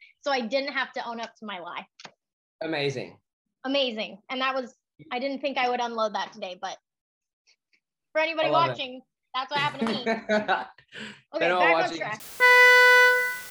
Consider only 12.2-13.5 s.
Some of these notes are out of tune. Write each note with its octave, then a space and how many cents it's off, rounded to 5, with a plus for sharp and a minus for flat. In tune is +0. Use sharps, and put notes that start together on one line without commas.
B4 +10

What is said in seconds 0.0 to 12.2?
So I didn't have to own up to my lie. Amazing. Amazing. And that was, I didn't think I would unload that today, but for anybody love it. watching, that's what happened to me. Okay, back on track.